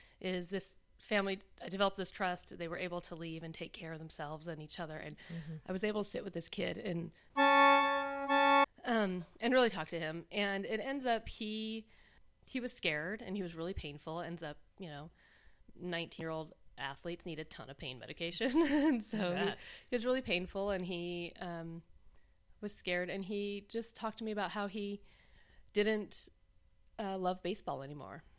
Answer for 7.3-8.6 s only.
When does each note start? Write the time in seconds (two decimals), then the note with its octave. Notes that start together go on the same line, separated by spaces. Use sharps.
7.37 C#4 A5 C#6
7.83 C#4
8.28 C#4 A5 C#6